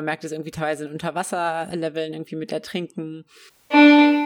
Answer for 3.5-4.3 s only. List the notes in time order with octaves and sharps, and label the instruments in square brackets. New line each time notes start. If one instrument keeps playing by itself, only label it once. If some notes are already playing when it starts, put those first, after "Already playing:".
[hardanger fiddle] D4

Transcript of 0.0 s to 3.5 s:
merkt es irgendwie teilweise in Unterwasserleveln irgendwie mit Ertrinken